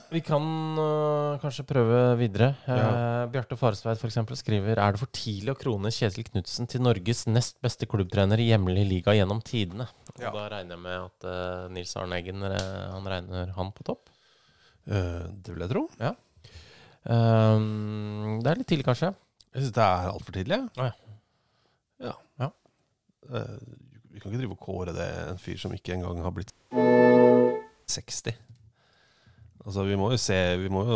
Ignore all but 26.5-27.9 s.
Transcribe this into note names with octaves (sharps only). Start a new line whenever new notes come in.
B2 A4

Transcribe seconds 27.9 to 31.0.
60. Altså, vi må jo se Vi må jo